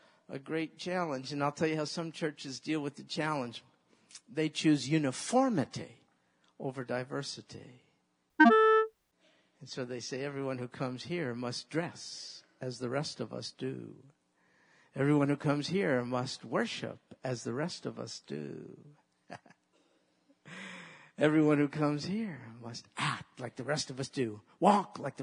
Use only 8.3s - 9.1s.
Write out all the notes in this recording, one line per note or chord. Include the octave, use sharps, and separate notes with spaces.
D#4
A#3
A4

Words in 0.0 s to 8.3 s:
a great challenge. And I'll tell you how some churches deal with the challenge. They choose uniformity over diversity.